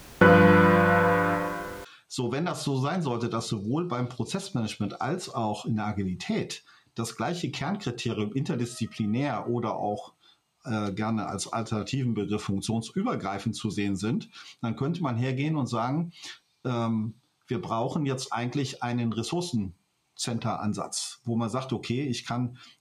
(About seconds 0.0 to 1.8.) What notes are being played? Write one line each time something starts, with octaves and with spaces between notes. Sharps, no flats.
G2 F3 B4 F#6